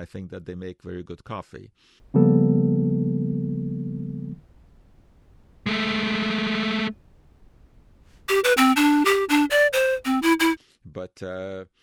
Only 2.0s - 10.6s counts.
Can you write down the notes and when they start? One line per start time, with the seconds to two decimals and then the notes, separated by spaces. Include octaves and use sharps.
2.14 C#3 F3 G3 A#3 B3 A4
5.66 G#3 A3
8.29 G4
8.44 B4
8.57 C4
8.76 D4
9.05 G4
9.29 D4
9.50 D5
9.73 C5
10.05 C4
10.22 E4
10.40 E4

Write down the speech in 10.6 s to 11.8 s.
But uh,